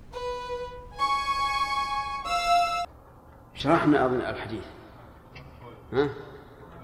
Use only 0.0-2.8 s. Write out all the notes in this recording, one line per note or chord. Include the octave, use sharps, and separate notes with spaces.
B4
G#5 C#6
F5 E6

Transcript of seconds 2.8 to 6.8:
شرحنا أظن الحديث. ها؟